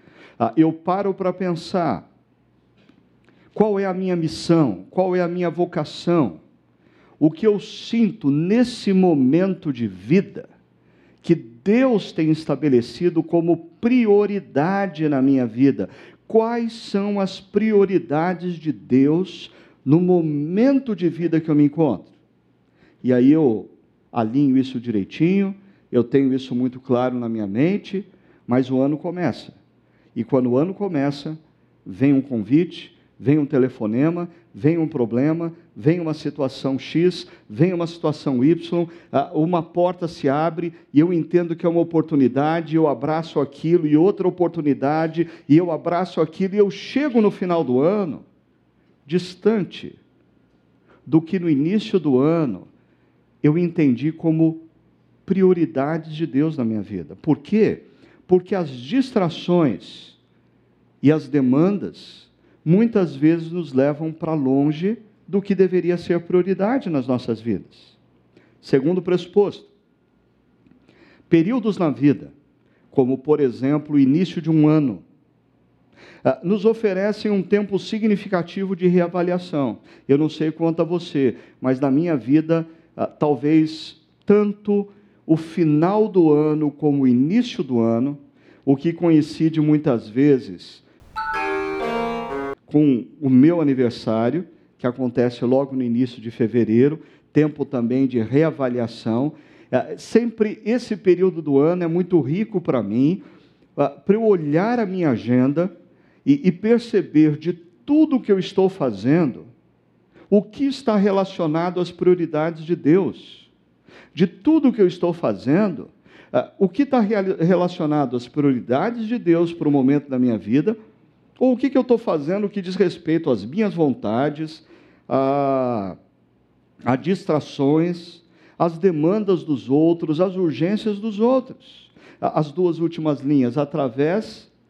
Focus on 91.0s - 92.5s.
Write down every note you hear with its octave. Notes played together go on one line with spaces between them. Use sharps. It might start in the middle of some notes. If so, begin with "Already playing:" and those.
A5 E6 F#6
D#3 G4 G#6 D#7
E3 A3 A#3 C5
C#3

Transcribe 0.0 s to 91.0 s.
Ah, eu paro para pensar qual é a minha missão, qual é a minha vocação o que eu sinto nesse momento de vida, que Deus tem estabelecido como prioridade na minha vida. Quais são as prioridades de Deus no momento de vida que eu me encontro? E aí eu alinho isso direitinho, eu tenho isso muito claro na minha mente, mas o ano começa. E quando o ano começa, vem um convite, vem um telefonema, vem um problema, vem uma situação X, vem uma situação Y, ah, uma porta se abre e eu entendo que é uma oportunidade, eu abraço aquilo e outra oportunidade, e eu abraço aquilo e eu chego no final do ano distante do que no início do ano eu entendi como prioridades de Deus na minha vida. Por quê? Porque as distrações e as demandas muitas vezes nos levam para longe do que deveria ser prioridade nas nossas vidas. Segundo pressuposto, períodos na vida, como por exemplo o início de um ano, ah, nos oferecem um tempo significativo de reavaliação. Eu não sei quanto a você, mas na minha vida, ah, talvez tanto o final do ano como o início do ano, o que coincide muitas vezes